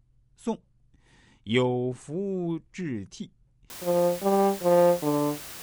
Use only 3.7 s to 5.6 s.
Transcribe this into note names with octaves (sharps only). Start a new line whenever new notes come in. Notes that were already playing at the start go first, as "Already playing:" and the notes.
F3
G3
F3
D3